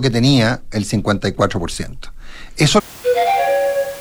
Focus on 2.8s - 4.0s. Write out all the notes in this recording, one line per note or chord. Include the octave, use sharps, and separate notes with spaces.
B4
F5
G5
C#5